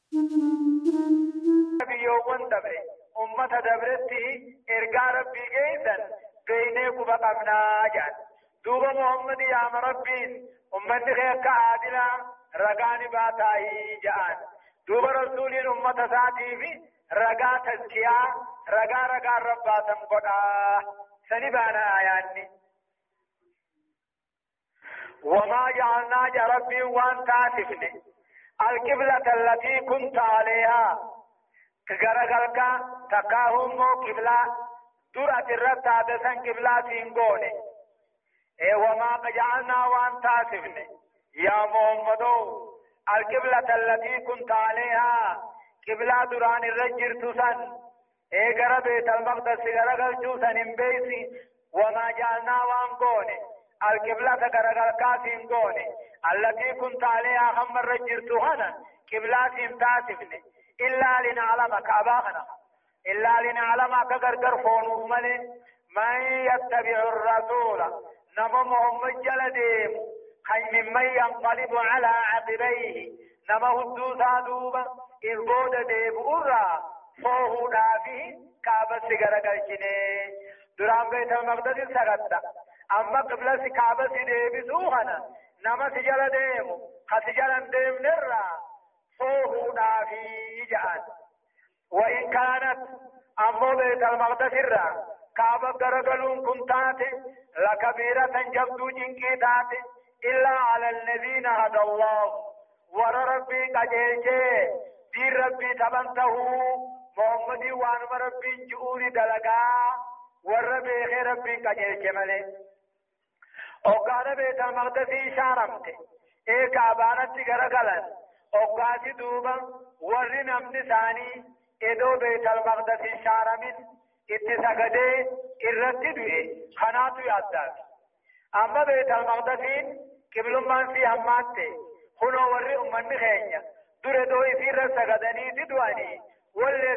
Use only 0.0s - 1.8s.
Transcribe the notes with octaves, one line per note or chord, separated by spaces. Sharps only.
D#4
D#4
D4
E4
D#4
E4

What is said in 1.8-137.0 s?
نبي يومن دبري أمة دبرتي إرقا ربي جيسن بيني قبا قبنا جان دوبا محمد يا ربين أمتي خيك عادلا رقان باتاي جان دوبا رسول أمة ساتي في رقا تزكيا رقا رقا رباتم قدا سنبانا آياني وما جعلنا جربي وان تاسفني القبلة التي كنت عليها كغرغلك تكاهم قبلة درة الرتا دسن قبلة سينغوني اي وما جعلنا وان تاسفني يا محمد القبلة التي كنت عليها. قبلة دران الرجر تسن اي غرا بيت المقدس غرا غلچو سن بيسي وما جعلنا وان قوني. القبلة غرا كاسين قوني. التي كنت عليها هم الرجر تهنا قبلة تاسفني إلا لنعلم كأباخنا إلا لنعلم كغرغر فونوس ملي من يتبع الرسول؟ نما محمد جلديم خي ممن ينقلب على عقبيه نما هدوسا دوبا إربود ديب أرى فوه دافه كعبة سيغرا قلشنه درام بيت المقدس سغتا أما قبلة كعبة ديب سوخنا نما سجل ديم خسجل ديم نرى فوه دافه جان وإن كانت أمو بيت المقدس الرا كعبة غرغلون كنتات لكبيرة جبدو جنكي تات إلا على الذين هدى الله. ور ربي قجيجي دين ربي تبنته. محمد وان ربي جؤوري دلقا. ور بيخي ربي قجل كمالي وقال بيت المقدس شارمت إيه كعبانت غرقلن. وقاسي دوبا ور نمني ثاني. إدو بيت المقدس شارمين اتسقدي الرتدوه خناتو يادات أما بيت المقدس قبل من في همات خنو ور امن خينيا در دو يسير سقدني تدواني واللي